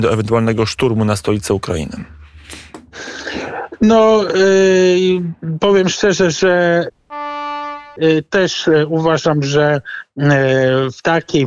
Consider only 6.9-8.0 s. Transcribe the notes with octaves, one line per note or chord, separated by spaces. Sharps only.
D4